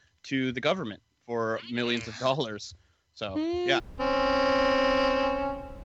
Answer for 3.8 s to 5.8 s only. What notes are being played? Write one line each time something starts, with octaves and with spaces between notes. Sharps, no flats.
C4 C#4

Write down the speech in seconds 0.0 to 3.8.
to the government for millions of dollars. So yeah.